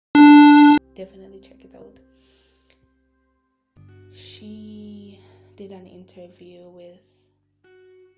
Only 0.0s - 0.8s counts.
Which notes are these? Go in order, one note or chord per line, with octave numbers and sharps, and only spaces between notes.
D4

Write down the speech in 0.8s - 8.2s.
definitely check it out. She did an interview with